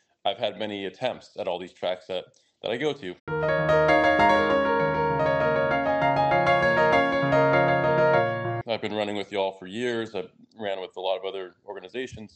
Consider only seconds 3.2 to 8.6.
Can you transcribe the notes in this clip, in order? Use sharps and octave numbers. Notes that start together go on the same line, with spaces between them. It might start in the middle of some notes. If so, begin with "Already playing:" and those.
D#2 A#4
D#5
C#5
D#2
A#4 D#5
D#3 C#5 F5
C#5 F5
G#3 F5 A#5
C#5
A#4
C#4 C#5
A#4
D#2 C#5
A#4
C#3
D#5
C#5
A#3 A#4 D#5
C#5
C#4 C#5 F5
D#5 G#5
C#3 F5 A#5
D#5 G#5
F3 C#5 F5
C#5 F5
A#3 C#5
A#4 D#5
C#4 C#5 F5
C#5
C#3
A#4 D#5
F3 C#5 F5
C#5 F5
A#3 A#4 D#5
A#4 D#5
A#2 C#5 F5
A#2